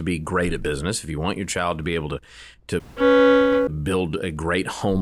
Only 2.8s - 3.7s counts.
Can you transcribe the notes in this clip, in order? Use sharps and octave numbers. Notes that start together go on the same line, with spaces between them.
C#4 B4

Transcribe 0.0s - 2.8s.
be great at business, if you want your child to be able to to